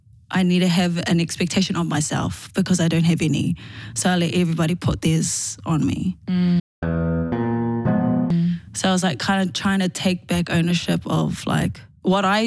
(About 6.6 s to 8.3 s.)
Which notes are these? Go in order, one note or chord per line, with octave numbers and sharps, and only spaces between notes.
E2
A#2
B2 F3 G#3 B3